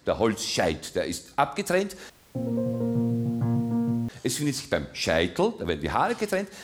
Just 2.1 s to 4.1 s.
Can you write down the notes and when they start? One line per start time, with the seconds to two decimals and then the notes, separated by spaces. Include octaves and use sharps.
2.35 A#2 C4
2.47 A#3 A#4
2.57 C5
2.65 A#2
2.73 C5
2.80 A#3 A#4
2.95 A#2
3.10 A#2
3.25 A#2
3.41 A#2
3.56 A#2
3.71 A#3
3.87 A#2